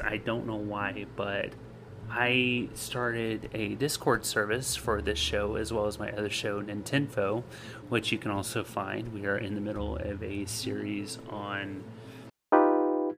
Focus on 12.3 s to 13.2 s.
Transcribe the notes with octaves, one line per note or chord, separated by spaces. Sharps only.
D#4 F4 G4 B4